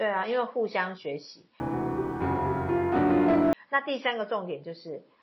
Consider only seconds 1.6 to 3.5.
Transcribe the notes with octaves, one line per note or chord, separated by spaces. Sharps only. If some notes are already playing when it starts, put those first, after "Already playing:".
Already playing: E1 D2 C3 E3
F#4
G4
F#1 F2 C#3 F#4
G4
F4
G2 D3 F#3 A#3 D#4 F#4
F4
E4